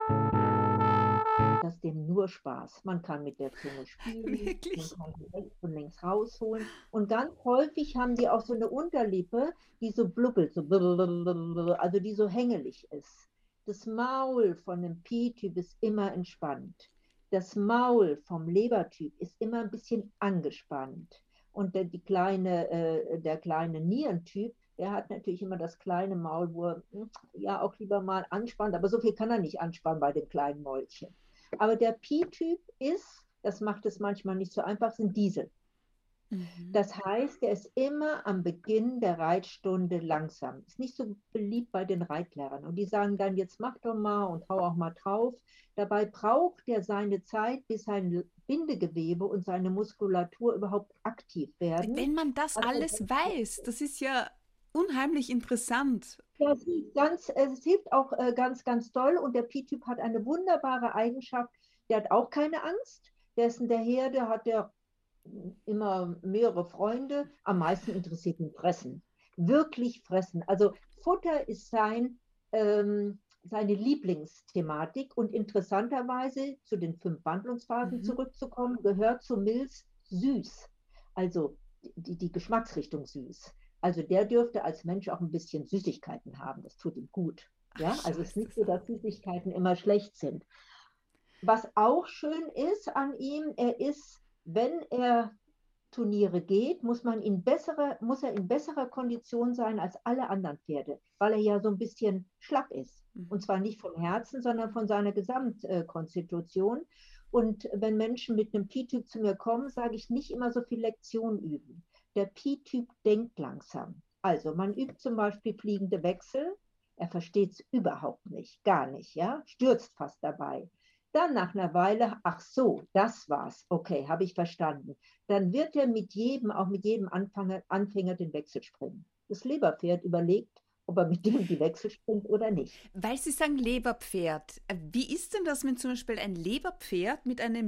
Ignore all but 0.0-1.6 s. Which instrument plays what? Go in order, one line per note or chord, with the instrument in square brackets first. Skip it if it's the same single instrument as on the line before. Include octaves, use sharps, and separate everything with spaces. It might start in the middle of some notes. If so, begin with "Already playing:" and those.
Already playing: [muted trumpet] A4
[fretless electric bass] A2 C#3
[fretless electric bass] G#2 B2 [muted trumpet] A4
[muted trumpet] A4
A4
[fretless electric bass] A2 C#3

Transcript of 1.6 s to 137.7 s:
das dem nur Spaß. Man kann mit der Zunge spielen, Wirklich? man kann sie rechts und links rausholen. Und ganz häufig haben die auch so eine Unterlippe, die so blubbelt, so also die so hängelig ist. Das Maul von dem Pi-Typ ist immer entspannt. Das Maul vom Lebertyp ist immer ein bisschen angespannt. Und der, die kleine, äh, der kleine Nierentyp, der hat natürlich immer das kleine Maul, wo er hm, ja auch lieber mal anspannt, aber so viel kann er nicht anspannen bei dem kleinen Mäulchen. Aber der Pi-Typ ist, das macht es manchmal nicht so einfach, ein Diesel. Mhm. Das heißt, er ist immer am Beginn der Reitstunde langsam. Ist nicht so beliebt bei den Reitlehrern. Und die sagen dann, jetzt mach doch mal und hau auch mal drauf. Dabei braucht er seine Zeit, bis sein Bindegewebe und seine Muskulatur überhaupt aktiv werden. Wenn man das also, alles weiß, das ist ja unheimlich interessant. Hilft, ganz, es hilft auch äh, ganz, ganz toll. Und der Pi-Typ hat eine wunderbare Eigenschaft. Der hat auch keine Angst. Der ist in der Herde, hat er immer mehrere Freunde. Am meisten interessiert ihn Fressen. Wirklich fressen. Also Futter ist sein, ähm, seine Lieblingsthematik. Und interessanterweise, zu den fünf Wandlungsphasen mhm. zurückzukommen, gehört zu Mills süß. Also die, die Geschmacksrichtung süß. Also der dürfte als Mensch auch ein bisschen Süßigkeiten haben. Das tut ihm gut. Ja, Ach, also es ist nicht so, dass Süßigkeiten immer schlecht sind. Was auch schön ist an ihm, er ist, wenn er Turniere geht, muss, man in bessere, muss er in besserer Kondition sein als alle anderen Pferde, weil er ja so ein bisschen schlapp ist. Mhm. Und zwar nicht vom Herzen, sondern von seiner Gesamtkonstitution. Und wenn Menschen mit einem Pi-Typ zu mir kommen, sage ich nicht immer so viel Lektion üben. Der Pi-Typ denkt langsam. Also man übt zum Beispiel fliegende Wechsel. Er versteht es überhaupt nicht, gar nicht, ja, stürzt fast dabei. Dann nach einer Weile, ach so, das war's. Okay, habe ich verstanden. Dann wird er mit jedem, auch mit jedem Anfänger, Anfänger den Wechsel springen. Das Leberpferd überlegt, ob er mit dem die Wechsel springt oder nicht. Weil Sie sagen Leberpferd. Wie ist denn das, wenn zum Beispiel ein Leberpferd mit einem